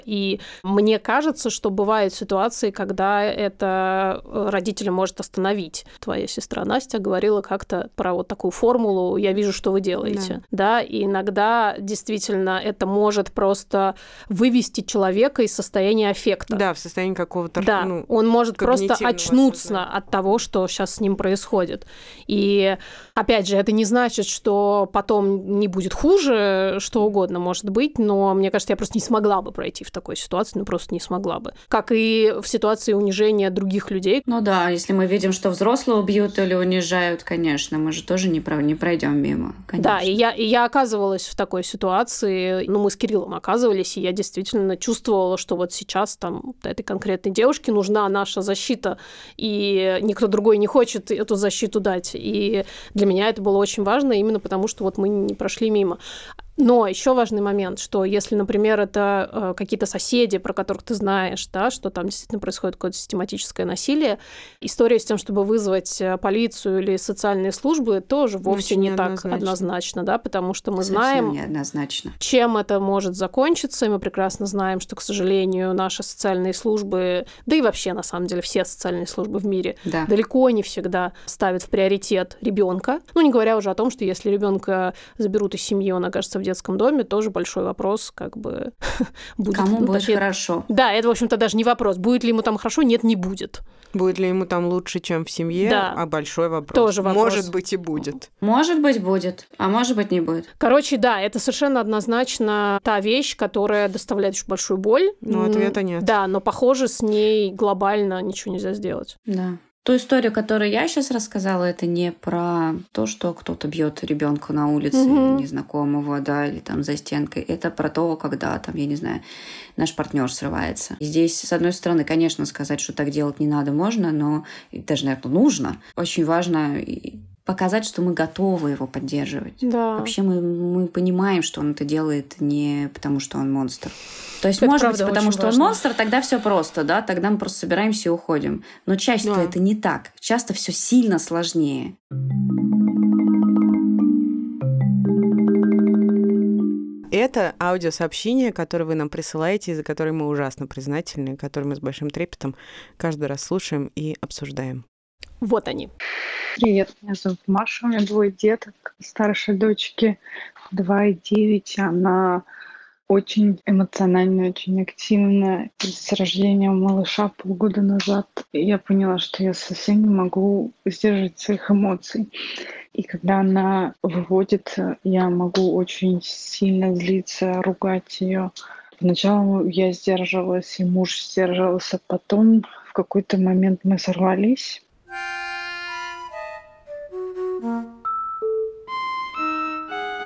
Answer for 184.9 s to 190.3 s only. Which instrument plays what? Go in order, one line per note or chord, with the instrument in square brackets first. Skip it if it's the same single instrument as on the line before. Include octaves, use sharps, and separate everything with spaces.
[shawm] F4 [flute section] G5 G6
[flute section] B5
D#5 E5 A5
[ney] D5
F#4
F#4
A#3
[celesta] E6
A4
[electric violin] C6
D#4 E6
G#4 F#5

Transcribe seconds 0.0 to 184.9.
И мне кажется, что бывают ситуации, когда это э, родителя может остановить. Твоя сестра Настя говорила как-то про вот такую формулу «я вижу, что вы делаете». Да, и иногда действительно это может просто вывести человека из состояния аффекта. да, в состоянии какого-то... Да, ну, он может просто очнуться осознания. от того, что сейчас с ним происходит. И опять же, это не значит, что потом не будет хуже, что угодно может быть, но мне кажется, я просто не смогла бы пройти в такой ситуации, ну просто не смогла бы. Как и в ситуации унижения других людей. Ну да, если мы видим, что взрослого бьют или унижают, конечно, мы же тоже не, про- не пройдем мимо. Конечно. Да, и я, и я оказывалась в такой ситуации, ну, мы с Кириллом оказывались, и я действительно чувствовала, что вот сейчас там этой конкретной девушке нужна наша защита, и никто другой не хочет эту защиту дать. И для меня это было очень важно, именно потому что вот мы не прошли мимо. Но еще важный момент, что если, например, это э, какие-то соседи, про которых ты знаешь, да, что там действительно происходит какое-то систематическое насилие, история с тем, чтобы вызвать э, полицию или социальные службы, тоже вовсе Очень не так однозначно, да, потому что мы Совсем знаем, чем это может закончиться, и мы прекрасно знаем, что, к сожалению, наши социальные службы, да и вообще, на самом деле, все социальные службы в мире Да. далеко не всегда ставят в приоритет ребенка. Ну, не говоря уже о том, что если ребенка заберут из семьи, он окажется в детском доме, тоже большой вопрос, как бы будет. Кому ну, будет точнее, хорошо. Да, это, в общем-то, даже не вопрос. Будет ли ему там хорошо? Нет, не будет. Будет ли ему там лучше, чем в семье? Да. А большой вопрос. Тоже вопрос. Может быть и будет. Может быть будет, а может быть не будет. Короче, да, это совершенно однозначно та вещь, которая доставляет очень большую боль. Но ответа нет. Да, но похоже, с ней глобально ничего нельзя сделать. Да. Ту историю, которую я сейчас рассказала, это не про то, что кто-то бьет ребенка на улице угу. незнакомого, да, или там за стенкой. Это про то, когда там, я не знаю, наш партнер срывается. И здесь, с одной стороны, конечно, сказать, что так делать не надо, можно, но даже, наверное, нужно. Очень важно показать, что мы готовы его поддерживать. Да. Вообще мы, мы понимаем, что он это делает не потому, что он монстр. То есть, это может быть, потому что важно. он монстр, тогда все просто, да, тогда мы просто собираемся и уходим. Но чаще да. это не так. Часто все сильно сложнее. Это аудиосообщение, которое вы нам присылаете, и за которое мы ужасно признательны, которое мы с большим трепетом каждый раз слушаем и обсуждаем. Вот они. Привет, меня зовут Маша, у меня двое деток. Старшей дочке 2,9, она очень эмоциональная, очень активная. С рождения малыша полгода назад я поняла, что я совсем не могу сдерживать своих эмоций. И когда она выводит, я могу очень сильно злиться, ругать ее. Поначалу я сдерживалась, и муж сдерживался. Потом в какой-то момент мы сорвались.